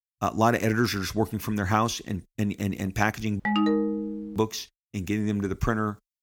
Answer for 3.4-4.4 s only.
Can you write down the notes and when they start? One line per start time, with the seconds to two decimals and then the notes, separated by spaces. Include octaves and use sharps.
3.45 G#3
3.56 D#4
3.66 A#4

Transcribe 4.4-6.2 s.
books and getting them to the printer.